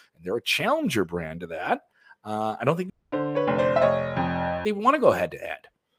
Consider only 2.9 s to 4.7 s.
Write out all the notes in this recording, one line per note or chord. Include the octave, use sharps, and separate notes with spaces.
D3 C5
B4 C#5
F1
C5 D5
E5
F1 C#5 D#5
F2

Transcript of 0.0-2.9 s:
and they're a challenger brand to that. Uh, I don't think